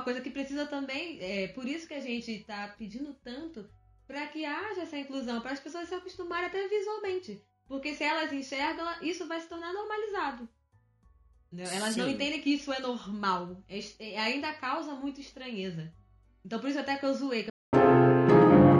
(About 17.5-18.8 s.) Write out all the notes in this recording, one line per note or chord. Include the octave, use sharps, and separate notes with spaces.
C3 C4 F4 G#4 A4
E3 F3 D#4 G#4
G2 C#3 F3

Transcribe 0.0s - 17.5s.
coisa que precisa também. É por isso que a gente está pedindo tanto para que haja essa inclusão, para as pessoas se acostumarem até visualmente. Porque se elas enxergam, isso vai se tornar normalizado. Elas não Sim. entendem que isso é normal. É é- ainda causa muita estranheza. Então por isso até que eu zoei, que